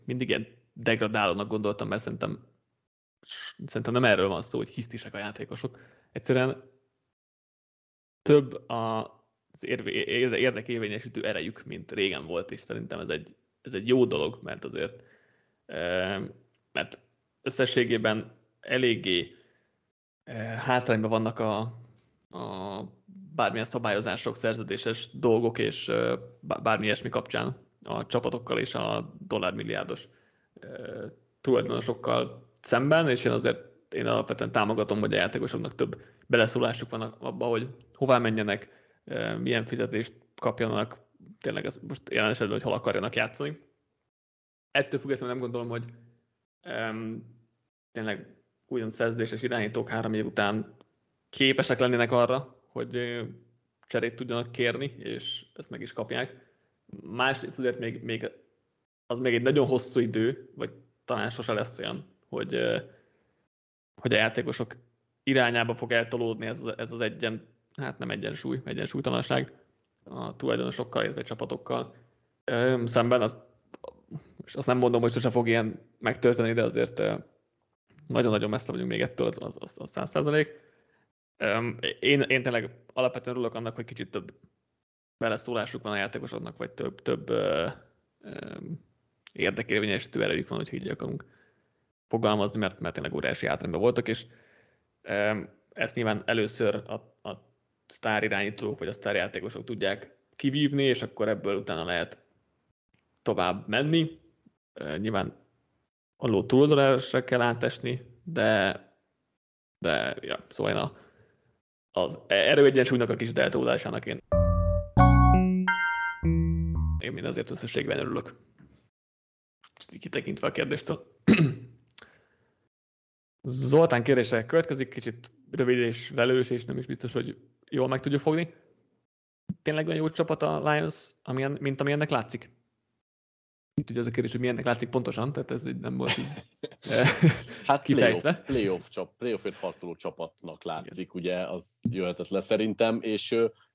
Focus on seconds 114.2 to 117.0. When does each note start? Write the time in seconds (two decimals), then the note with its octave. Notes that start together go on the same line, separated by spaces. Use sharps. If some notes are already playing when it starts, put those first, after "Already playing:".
114.32 G1 F2 D5
114.97 B1 C#4 F#5 C#6
115.34 F#3
115.68 A#5 F6 G6 C7
116.23 D#2 E3
116.75 D#2